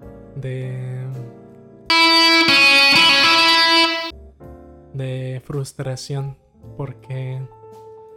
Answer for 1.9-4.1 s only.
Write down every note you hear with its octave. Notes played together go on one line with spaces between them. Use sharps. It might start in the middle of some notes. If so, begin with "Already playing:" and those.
Already playing: E4
C#4
E4
C#4
E4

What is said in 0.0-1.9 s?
de,